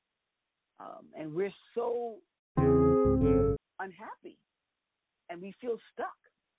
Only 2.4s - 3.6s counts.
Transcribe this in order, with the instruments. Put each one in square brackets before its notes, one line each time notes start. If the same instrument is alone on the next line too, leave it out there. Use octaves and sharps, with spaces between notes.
[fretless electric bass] E2 C#3 E3 [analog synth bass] C4 [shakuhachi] G#4
[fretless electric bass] C#2 G#2
[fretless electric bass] G#1 F#2 C#3 [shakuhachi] A4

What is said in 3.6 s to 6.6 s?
unhappy, and we feel stuck